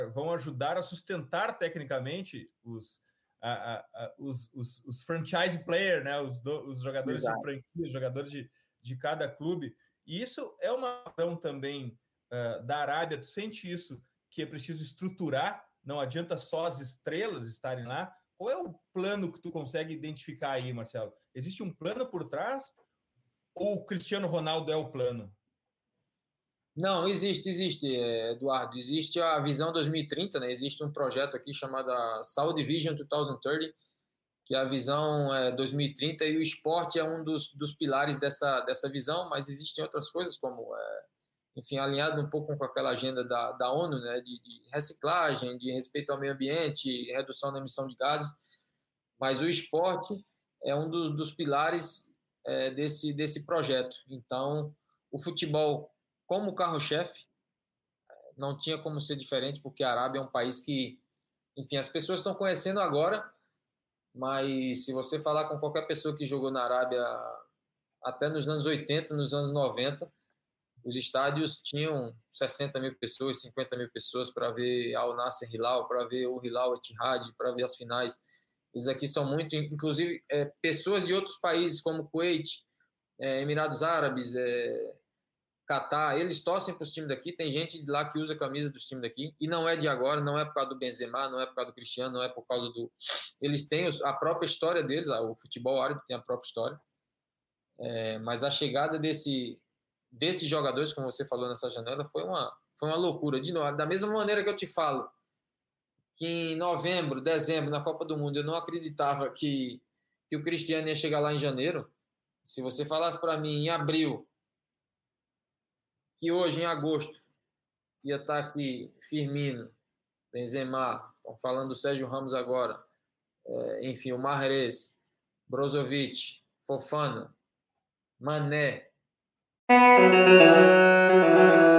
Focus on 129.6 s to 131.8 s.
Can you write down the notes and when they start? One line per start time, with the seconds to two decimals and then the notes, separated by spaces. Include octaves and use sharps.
129.70 B3
129.98 F#3
130.12 F#3
130.26 F#3
130.40 E3
130.54 F#3
131.09 F#3
131.23 E3
131.37 F#3
131.50 E3